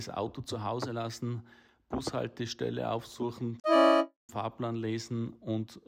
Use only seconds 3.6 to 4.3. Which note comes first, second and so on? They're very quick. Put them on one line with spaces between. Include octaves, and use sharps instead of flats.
D#5 E4 D5 C#4